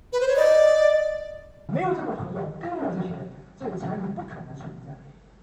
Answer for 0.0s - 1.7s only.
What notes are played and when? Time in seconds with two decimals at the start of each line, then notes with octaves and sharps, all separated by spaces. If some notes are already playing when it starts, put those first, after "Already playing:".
0.13 B4
0.21 C5
0.28 C#5
0.36 D5 D#5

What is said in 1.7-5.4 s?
没有这个合作，根本这些这个产品不可能存在。